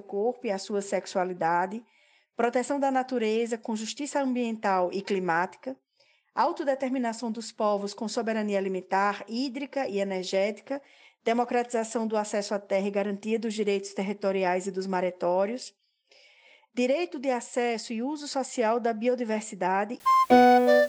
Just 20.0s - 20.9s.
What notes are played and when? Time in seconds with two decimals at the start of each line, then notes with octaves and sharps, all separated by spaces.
20.06 C6
20.30 B3 F#5
20.67 D5